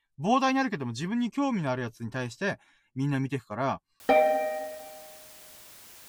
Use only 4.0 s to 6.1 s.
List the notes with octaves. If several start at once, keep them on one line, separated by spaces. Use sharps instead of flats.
D#5 G5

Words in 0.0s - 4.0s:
膨大にあるけども自分に興味のあるやつに対してみんな見ていくから、